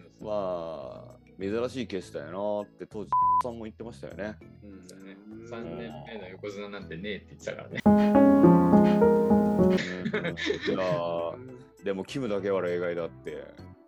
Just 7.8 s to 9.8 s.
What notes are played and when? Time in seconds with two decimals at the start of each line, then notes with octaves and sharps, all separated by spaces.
7.86 G#3
8.15 C#4
8.43 F3
8.73 G#3
9.01 A#4
9.30 G#3
9.59 F#3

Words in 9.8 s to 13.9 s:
うんいやーでもキムだけは例外だって